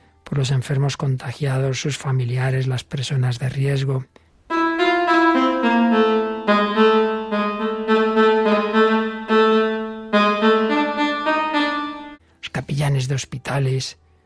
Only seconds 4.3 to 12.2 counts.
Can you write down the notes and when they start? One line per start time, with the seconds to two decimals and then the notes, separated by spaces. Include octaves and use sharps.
4.50 E4
4.79 F4
5.07 E4
5.34 C4
5.63 A#3
5.92 A3
6.47 G#3
6.75 A3
7.32 G#3
7.59 A3
7.88 A3
8.16 A3
8.45 G#3
8.73 A3
9.28 A3
10.13 G#3
10.42 A3
10.69 D4
10.97 D4
11.26 D#4
11.53 D4